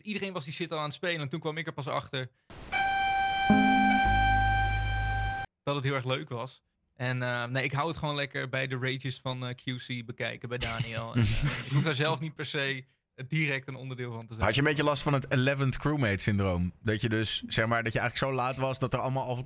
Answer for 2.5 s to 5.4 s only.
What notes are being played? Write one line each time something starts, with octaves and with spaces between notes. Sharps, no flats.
G5
G#3 A3 C4
G#1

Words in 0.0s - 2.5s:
Iedereen was die shit al aan het spelen. En toen kwam ik er pas achter